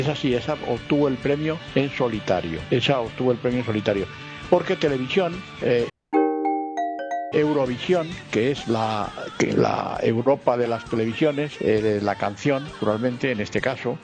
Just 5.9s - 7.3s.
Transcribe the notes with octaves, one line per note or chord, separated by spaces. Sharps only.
D#4 G4 A#4 C#5 G5
G5
F5
C#5
F5